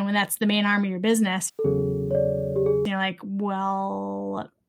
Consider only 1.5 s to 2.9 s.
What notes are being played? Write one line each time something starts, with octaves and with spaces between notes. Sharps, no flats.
A4
E2 C#3 F#3 G#4
C#5
D5
G4
G#4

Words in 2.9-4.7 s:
you're like well